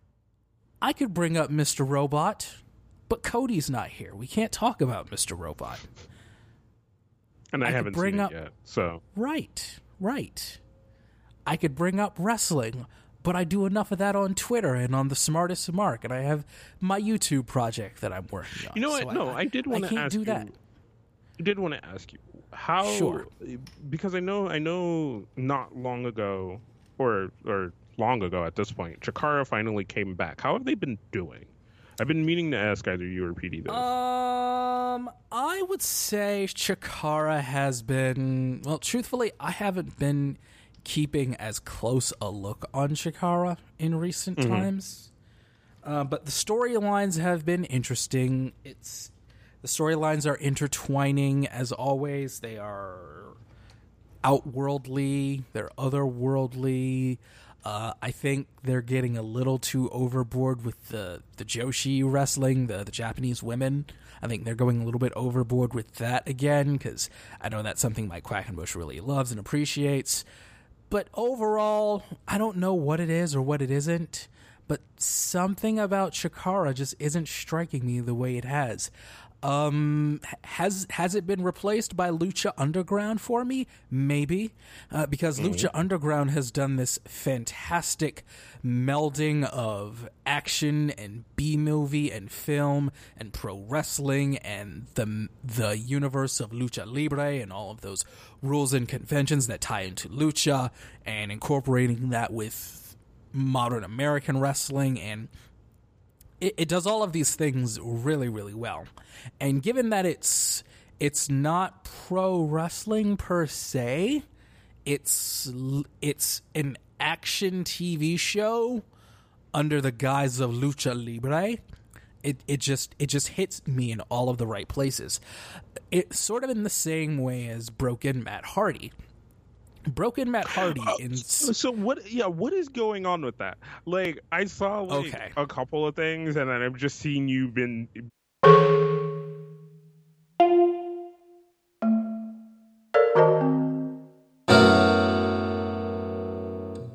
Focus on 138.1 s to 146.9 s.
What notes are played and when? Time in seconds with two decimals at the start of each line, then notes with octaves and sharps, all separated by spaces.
138.43 D#3 E3 G#4 A4
140.40 F4
141.82 A3
142.94 A4 A#4 C#5 D5 F5
143.15 D#3 F#4 A#4 C5 D#5 A5
143.41 C4
144.48 F#2 A2 F#3 B3 A#4